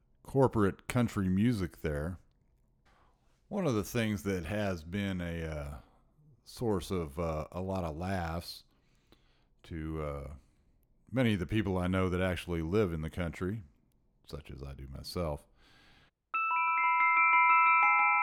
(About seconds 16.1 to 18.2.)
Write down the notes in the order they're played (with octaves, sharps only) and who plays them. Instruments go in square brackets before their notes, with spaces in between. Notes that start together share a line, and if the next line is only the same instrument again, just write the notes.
[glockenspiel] E6 E7
B5
D7
E6
C7
B5
E6 C7
E6 D7
B5 C7
E6 E7
E6 D7
G#5 C7
G#5 D7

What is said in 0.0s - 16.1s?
corporate country music there. One of the things that has been a uh, source of uh, a lot of laughs to uh, many of the people I know that actually live in the country, such as I do myself,